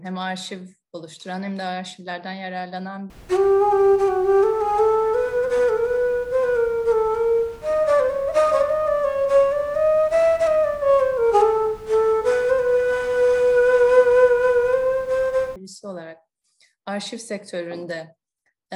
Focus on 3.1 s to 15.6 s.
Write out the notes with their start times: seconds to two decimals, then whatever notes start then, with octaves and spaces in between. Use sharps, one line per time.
3.30 F#4
3.36 G4
3.61 G#4
3.72 G4
3.99 G4
4.08 F#4
4.25 G4
4.43 A4
4.61 G#4
4.79 A4
5.14 B4
5.43 C5
5.49 B4
5.69 A4
5.77 A#4
5.85 B4
6.31 C5
6.44 B4
6.56 A#4
6.85 A#4
6.92 A4
7.15 A#4
7.63 D#5
7.86 D5
8.00 C5
8.10 C#5
8.28 E5
8.34 D#5
8.53 C#5
8.61 D5
8.69 D#5
8.87 D5
9.04 C#5
9.28 C#5
9.52 D5
9.75 D#5
10.10 E5
10.40 E5
10.47 D#5
10.64 D5
10.82 C#5
11.00 C5
11.18 A#4
11.33 G#4
11.41 A4
11.88 A4
12.24 B4
12.50 C5
12.59 B4
14.73 C5
15.08 C5
15.33 C5